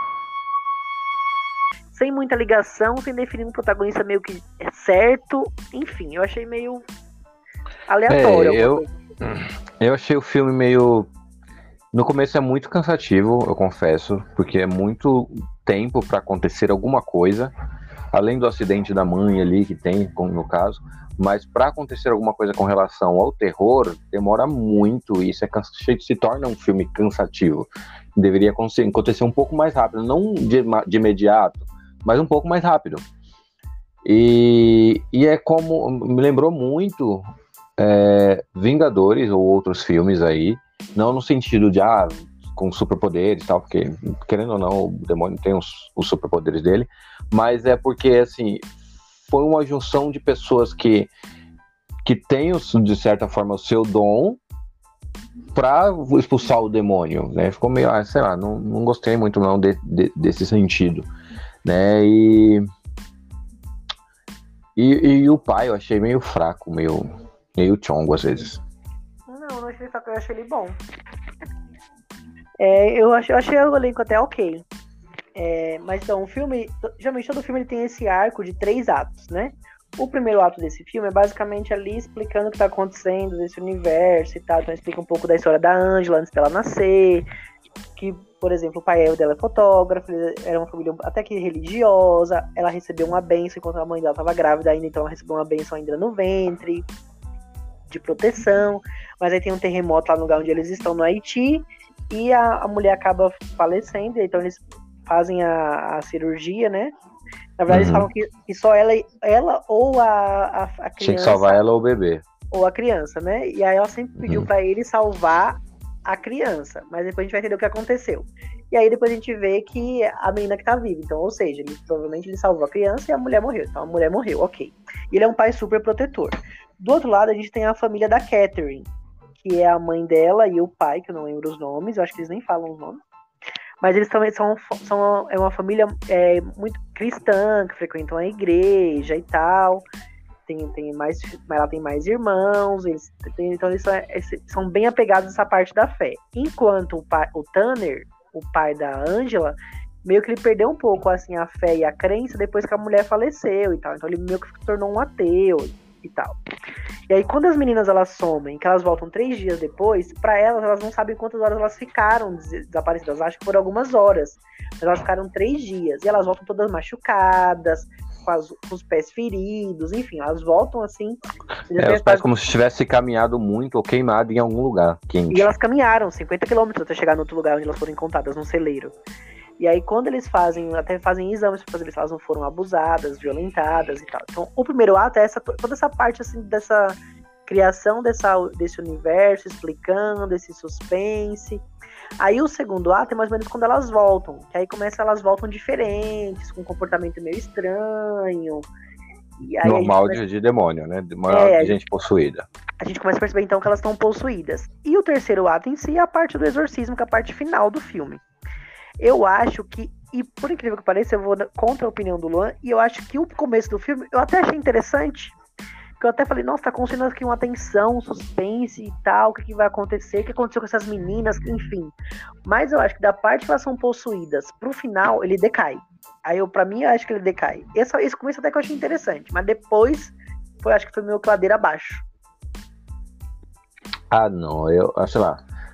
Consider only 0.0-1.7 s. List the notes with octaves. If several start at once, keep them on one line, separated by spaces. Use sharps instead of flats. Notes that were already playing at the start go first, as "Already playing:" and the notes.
Already playing: C#6
C#6